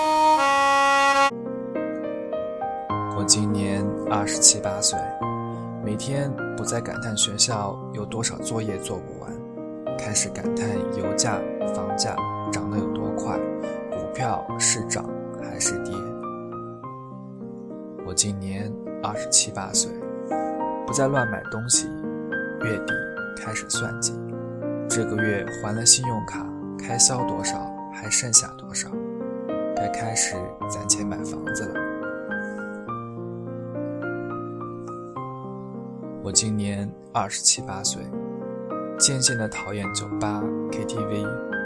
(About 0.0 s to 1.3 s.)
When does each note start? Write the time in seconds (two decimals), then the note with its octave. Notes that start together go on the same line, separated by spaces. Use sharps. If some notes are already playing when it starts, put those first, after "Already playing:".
Already playing: D#4
0.37 C#4
1.14 C#4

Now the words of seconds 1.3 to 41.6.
我今年二十七八岁，每天不再感叹学校有多少作业做不完。开始感叹油价、房价涨得有多快，股票是涨还是跌？我今年二十七八岁，不再乱买东西，月底开始算计，这个月还了信用卡开销多少，还剩下多少？该开始攒钱买房子了。我今年二十七八岁。渐渐的讨厌酒吧、KTV，